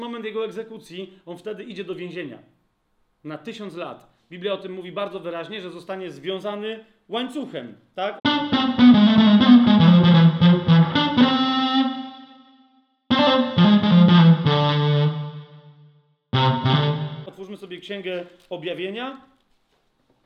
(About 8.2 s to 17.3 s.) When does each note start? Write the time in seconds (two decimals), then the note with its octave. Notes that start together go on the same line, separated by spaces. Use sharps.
8.25 D4
8.53 C4
8.79 B3
8.94 G#3
9.07 A3
9.18 A3
9.26 G#3
9.41 C4
9.46 B3
9.67 G#3
9.79 E3
9.87 F3
10.04 F3
10.14 E3
10.41 F3
10.68 E3
10.95 D4
11.17 B3
11.21 C4
13.11 C4
13.19 D4
13.27 C4
13.57 F3
13.64 G#3
13.83 G#3
13.92 F3
14.08 F3
14.18 E3
14.46 D3
16.34 C3
16.65 C3
16.74 D3